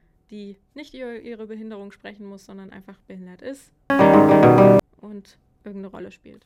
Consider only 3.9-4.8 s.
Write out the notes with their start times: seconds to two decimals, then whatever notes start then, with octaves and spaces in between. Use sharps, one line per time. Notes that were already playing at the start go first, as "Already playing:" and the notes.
Already playing: C#4
3.99 D#3 G3
4.13 G#2
4.29 D#3 G3
4.43 B2
4.58 G3